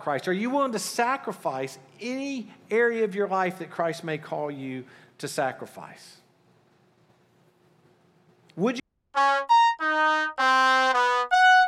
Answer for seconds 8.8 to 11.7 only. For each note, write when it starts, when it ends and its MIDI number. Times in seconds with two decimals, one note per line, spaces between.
9.15 9.38 61
9.49 9.69 82
9.81 10.27 63
10.37 10.89 60
10.94 11.22 59
11.31 11.63 78